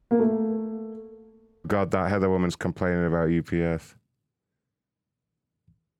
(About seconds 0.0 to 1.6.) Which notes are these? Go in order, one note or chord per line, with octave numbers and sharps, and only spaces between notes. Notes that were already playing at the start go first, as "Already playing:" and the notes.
A#3
A3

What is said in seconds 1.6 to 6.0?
god, that Heather woman's complaining about UPS.